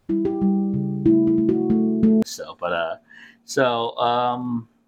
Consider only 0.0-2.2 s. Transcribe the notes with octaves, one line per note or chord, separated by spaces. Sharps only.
G3 E4
G4
G3
C#3
A3 E4
E4
A3
F#4
A3
A3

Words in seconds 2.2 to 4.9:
So, but uh, so um,